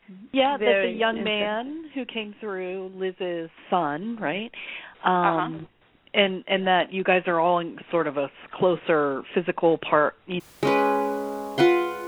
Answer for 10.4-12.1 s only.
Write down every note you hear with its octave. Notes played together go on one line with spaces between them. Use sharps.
G#3 C#4 B4
F4 B4 F#5 C6